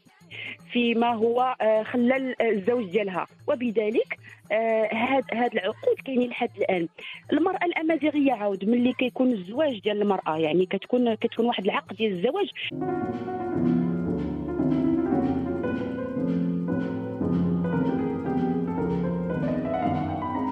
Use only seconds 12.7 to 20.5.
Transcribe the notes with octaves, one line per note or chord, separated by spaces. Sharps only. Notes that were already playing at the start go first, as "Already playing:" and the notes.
Already playing: C3 D#3 F#3 F4
F#4
F4
A#2 F#3 A#3 F#4
F#4
F4
E2 C#3 F3 G#3 B3 E4
F4
D2 D3 F#3
F4
C3 D#3 F#3 E4
E4
E4
F4
G4
F2 C#3 F#3 A#3 C#4 F#4
G4
F4
A#2 G3 C4 B4
B4
C5
C3 F3 A3 C#4
A2 F#3 A3 C4 B4
F#2 C#3 F3 G#3 C4
B4
C3 E3 A3 C#4 A#4
G4
G#4
E2 C3 F3 G#3 B3 G4
G4
G#4
A4
D2 C#3 F3 A#4
C5
E2 C3 D#3 G#3 B4
D5
D#5
E5
F#5
F#2 D#3 G3 F5
F#5
G5
B5
G#3 C4 A#5